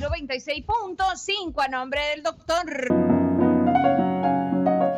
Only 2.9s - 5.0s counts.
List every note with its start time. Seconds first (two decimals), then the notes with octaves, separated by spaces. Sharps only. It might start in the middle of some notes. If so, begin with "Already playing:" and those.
Already playing: F#2 F3 B3 D#4 D#5
3.10 F#2
3.38 F3 B3 D#4
3.66 C#3 F5
3.75 F#5
3.84 C#5 F5
3.95 F#3 C#4
4.23 C#3 F5 G#5
4.52 F#3 C#4
4.66 D#5 F#5
4.81 C#5 F5